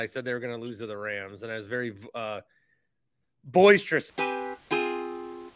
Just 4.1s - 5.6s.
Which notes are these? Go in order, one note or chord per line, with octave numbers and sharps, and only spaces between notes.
C4 G4 B4 G#5
C4 F4 G#4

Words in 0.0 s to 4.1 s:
I said they were going to lose to the Rams, and I was very uh, boisterous